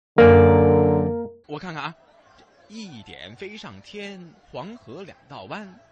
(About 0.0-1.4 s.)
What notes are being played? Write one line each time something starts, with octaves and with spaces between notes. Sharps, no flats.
F#2 D3 A#3 A#4 D5